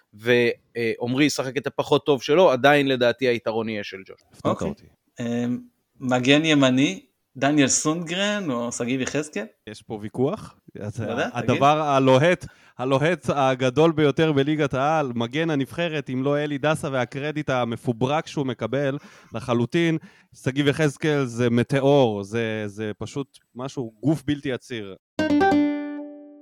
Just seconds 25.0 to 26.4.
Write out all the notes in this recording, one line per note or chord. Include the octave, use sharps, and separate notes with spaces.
D#4
D4
G4
D4